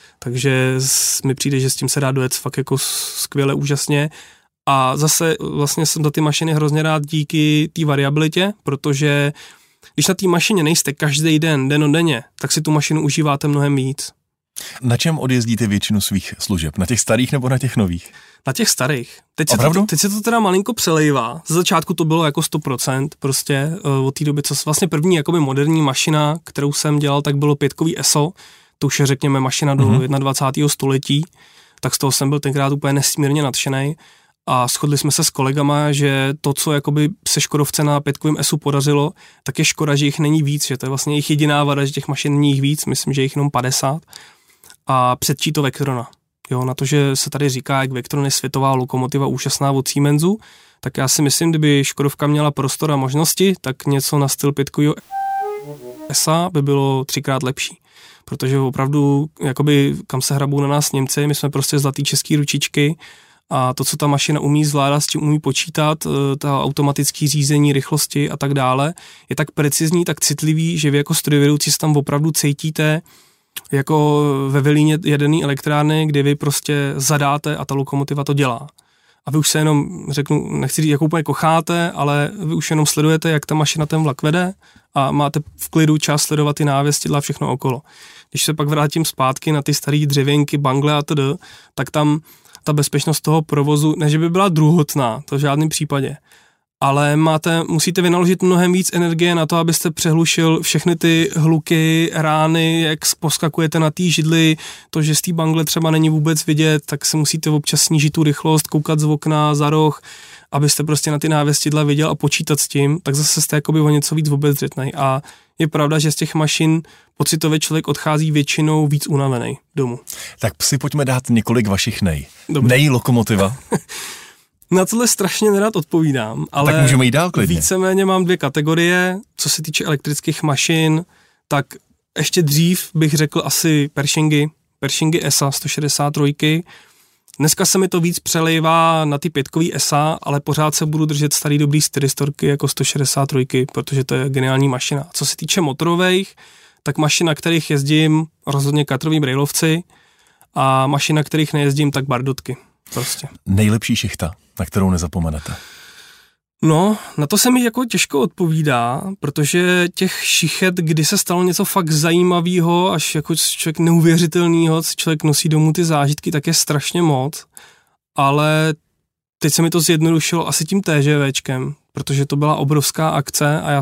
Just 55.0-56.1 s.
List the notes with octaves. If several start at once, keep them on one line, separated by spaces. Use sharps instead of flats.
G5
G#4
D3
B2
D#4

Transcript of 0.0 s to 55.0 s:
Takže mi přijde, že s tím se dá dojet fakt jako skvěle, úžasně. A zase vlastně jsem za ty mašiny hrozně rád díky té variabilitě, protože když na té mašině nejste každý den, den denně, tak si tu mašinu užíváte mnohem víc. Na čem odjezdíte většinu svých služeb? Na těch starých nebo na těch nových? Na těch starých. Teď se, to, teď se to teda malinko přelejvá. Z začátku to bylo jako 100%, prostě uh, od té doby, co vlastně první jakoby moderní mašina, kterou jsem dělal, tak bylo pětkový ESO, to už je řekněme mašina do mm-hmm. 21. století, tak z toho jsem byl tenkrát úplně nesmírně nadšený a shodli jsme se s kolegama, že to, co jakoby se Škodovce na pětkovém ESu podařilo, tak je škoda, že jich není víc, že to je vlastně jejich jediná vada, že těch mašin není jich víc, myslím, že jich jenom 50 a předčí to Vectrona. Jo, na to, že se tady říká, jak Vectron je světová lokomotiva úžasná od Siemensu, tak já si myslím, kdyby Škodovka měla prostor a možnosti, tak něco na styl pětkového